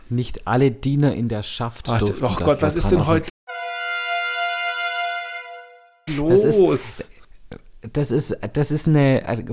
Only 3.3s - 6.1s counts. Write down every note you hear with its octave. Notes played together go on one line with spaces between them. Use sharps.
B4 F5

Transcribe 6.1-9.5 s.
Das los? ist- das ist, das ist eine,